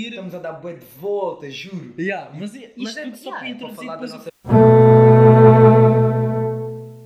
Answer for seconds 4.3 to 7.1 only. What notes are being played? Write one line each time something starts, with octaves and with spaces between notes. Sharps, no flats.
B2 A3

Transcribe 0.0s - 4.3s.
tam- Estamos a dar bué de volta, juro. Yeah, mas isto Mas é- tudo só yeah, para é para introduzir depois o que